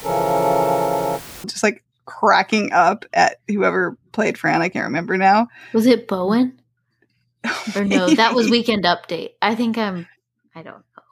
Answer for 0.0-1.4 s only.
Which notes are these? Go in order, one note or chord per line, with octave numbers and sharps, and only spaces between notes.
C#3 E3 F3 C#4 A4 A#4